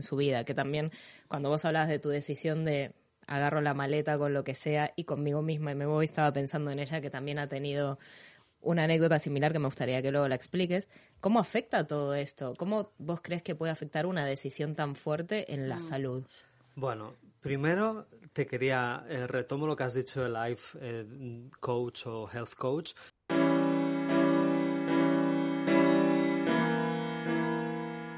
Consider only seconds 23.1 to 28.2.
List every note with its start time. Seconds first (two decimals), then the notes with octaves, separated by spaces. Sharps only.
23.30 E3 G3 C#4 E4
24.09 E3 G3 C#4 E4
24.88 E3 G3 C#4 E4
25.67 E3 G3 C#4 E4
26.47 E3 A#3 E4
27.26 E3 A#3 E4